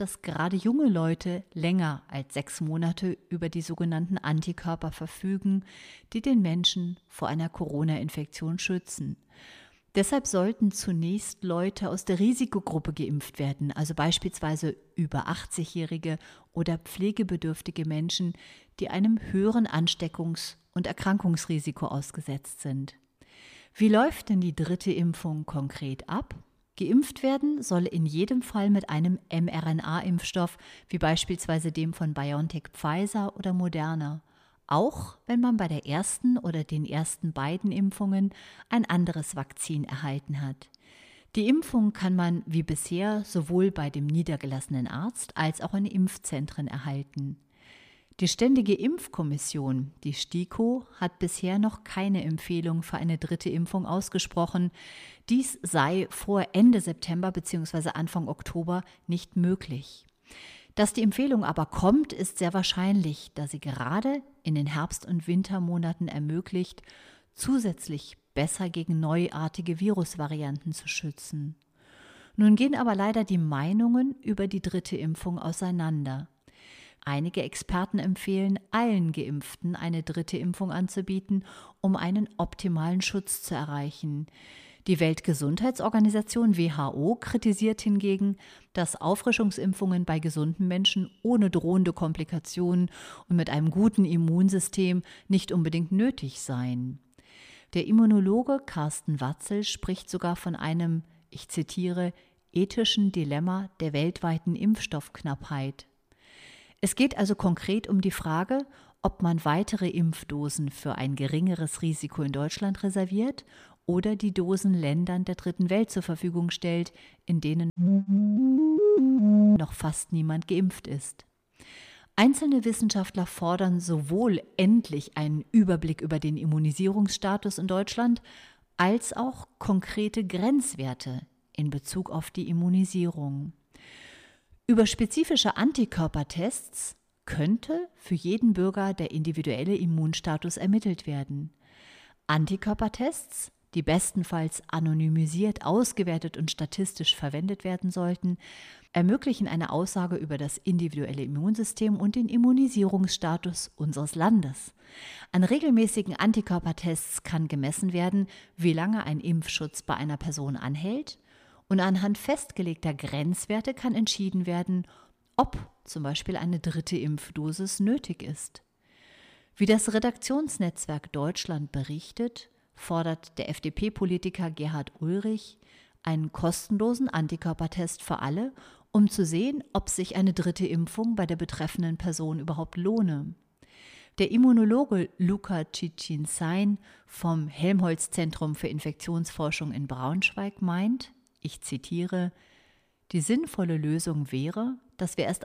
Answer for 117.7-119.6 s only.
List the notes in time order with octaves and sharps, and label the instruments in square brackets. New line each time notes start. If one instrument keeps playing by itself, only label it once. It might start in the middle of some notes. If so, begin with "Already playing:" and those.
[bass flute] F3
G3
G3
G#3
C4
D#4
G#4
C4
G#3